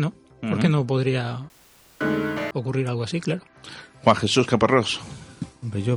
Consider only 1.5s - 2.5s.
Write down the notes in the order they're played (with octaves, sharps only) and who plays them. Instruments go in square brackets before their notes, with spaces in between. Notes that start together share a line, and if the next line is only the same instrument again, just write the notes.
[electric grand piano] F2 D3 F#6 [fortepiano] G#3 A3 D#4
[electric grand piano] A#1 D5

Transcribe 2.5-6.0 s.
ocurrir algo así, claro? Juan Jesús Caparrós. Yo